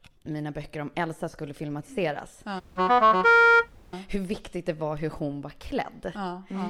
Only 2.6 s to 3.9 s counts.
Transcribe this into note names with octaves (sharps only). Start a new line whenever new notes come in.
F#3
B3
A3
F#3
A#4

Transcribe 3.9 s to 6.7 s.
Hur viktigt det var hur hon var klädd. Ja,